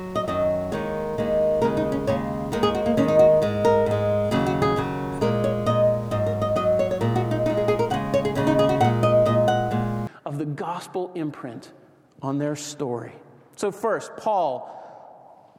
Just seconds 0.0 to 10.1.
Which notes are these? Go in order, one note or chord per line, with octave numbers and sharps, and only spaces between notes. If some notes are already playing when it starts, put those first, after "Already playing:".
Already playing: F#3
D#5
F#2 D#3 F#3 D#5
D#2 D#3 G#3 C#5
D#2 D#3 G#3
D#2 C#3 G#3 A#4
D#4
C#4
D#2 C#3 G#3 C#5
D#2 D#3 G#3 A#4
G#4
F#4
A#3
D#2 D#3 G#3 C#4
D#4
F#4
G#2 G#3
A#4
G#2 G#3
D#2 C#3 F#3 G#4
F#4
G#4
D#2 C#3 F#3
A#2 G#3 A#4
C#5
A#2 G#3 D#5
G#2 F#3 D#5
A#4
D#5
G#2 F#3 D#5
C#5
C#5
A#2 G#3 A#4
F#4
D#4
A#2 G#3 D#4
G#4
G#4
A#4
D#2 C#3 G#3 F#5
C#5
G#4
D#2 C#3 G#3 C#4
D#4
G#4
F#4
A#2 G#3 F#5
D#5
A#2 G#3 D#5
F#5
A#2 G#3